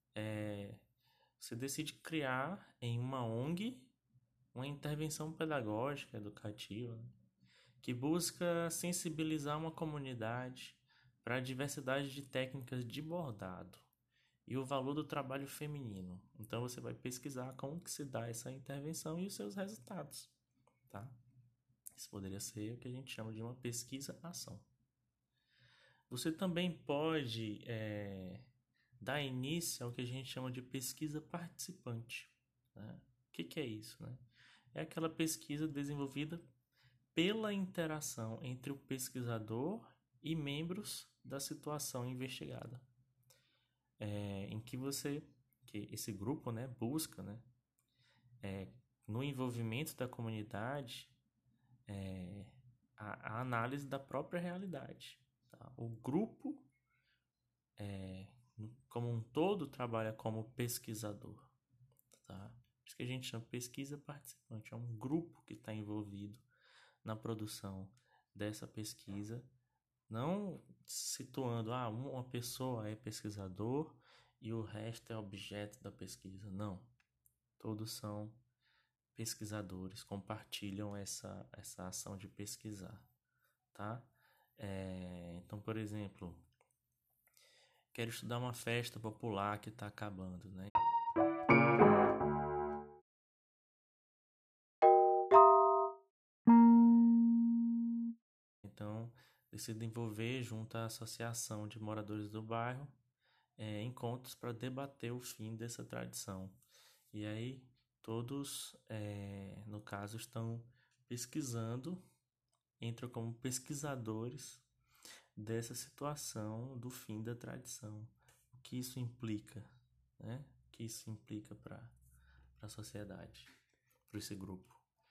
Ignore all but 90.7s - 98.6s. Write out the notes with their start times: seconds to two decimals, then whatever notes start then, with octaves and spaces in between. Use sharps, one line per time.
90.75 A#5
91.16 E4 D5 F#5
91.49 A#2 C#3 D6 C#7 D7
91.79 A1 G#2 F#4 G#4
92.20 D2
94.82 F#4 A#4 D#5 G5
95.31 G4 E5 F5 A#5 C6 D#6
96.47 A#3 A#5